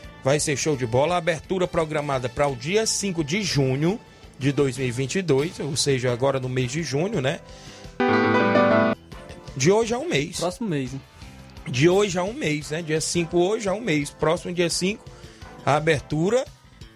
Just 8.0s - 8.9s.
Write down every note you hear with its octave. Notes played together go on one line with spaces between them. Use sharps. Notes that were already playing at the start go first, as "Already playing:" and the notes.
Already playing: B3 G4
A2
G4
A2
B4
G3
B3 D5
A2 E5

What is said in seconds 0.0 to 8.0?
Vai ser show de bola. A abertura programada para o dia 5 de junho de 2022, ou seja, agora no mês de junho, né?